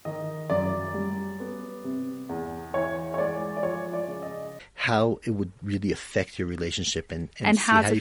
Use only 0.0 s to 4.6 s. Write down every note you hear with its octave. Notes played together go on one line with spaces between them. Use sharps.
D#3 D#5
F#2 D5
G3
B3
C3
E2
E3 C#5
C#5
G#3 D5
D5
F3 C#5
D5
C#3
D#5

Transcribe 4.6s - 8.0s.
how it would really affect your relationship and and, And see how, how it's, you